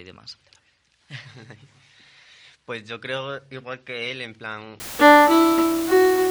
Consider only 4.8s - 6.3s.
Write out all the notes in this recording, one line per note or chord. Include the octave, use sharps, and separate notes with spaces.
D4
E4
F#4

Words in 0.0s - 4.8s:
y demás. Pues yo creo igual que él, en plan,